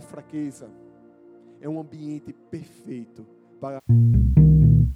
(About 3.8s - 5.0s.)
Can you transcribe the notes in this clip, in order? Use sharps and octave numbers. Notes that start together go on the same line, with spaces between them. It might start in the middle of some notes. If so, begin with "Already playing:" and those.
A#2
C2
C2 D#3
A#2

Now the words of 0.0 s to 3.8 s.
fraqueza é um ambiente perfeito para